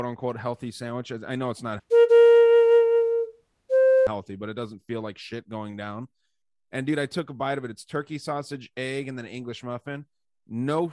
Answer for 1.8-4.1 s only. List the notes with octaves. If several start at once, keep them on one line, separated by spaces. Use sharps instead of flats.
A#4
A#4
C5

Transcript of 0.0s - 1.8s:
unquote healthy sandwich. I know it's not